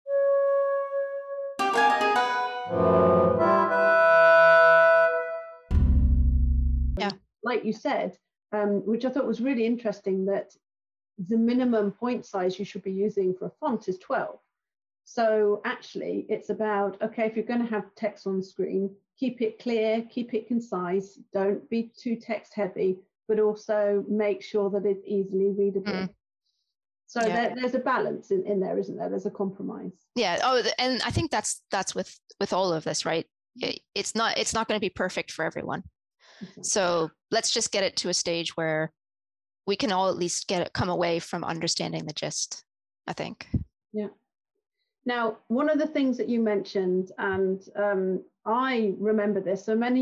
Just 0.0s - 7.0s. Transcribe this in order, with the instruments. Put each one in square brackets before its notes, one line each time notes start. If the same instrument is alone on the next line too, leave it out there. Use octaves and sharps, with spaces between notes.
[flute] C#5
[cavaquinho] G4 F5
A#4 F5 G#5
D#5
G#4
B4 F#5
[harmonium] F#2 A2 E3 F3
G3 E4 F4 E5
B4 E5
[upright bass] D#1 C2